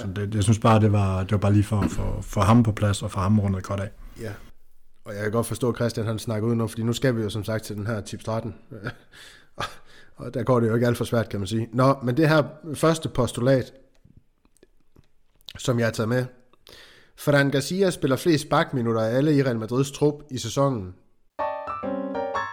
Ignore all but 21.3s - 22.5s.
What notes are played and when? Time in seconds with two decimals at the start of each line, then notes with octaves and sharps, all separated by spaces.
21.39 D5 D#5 G5 A5 C#6
21.67 D6 E6
21.83 G3 C4 C#4
22.14 A#4 C#5 D5 G5 A#5
22.34 A#5 C6 C#6 E6 G#6 A6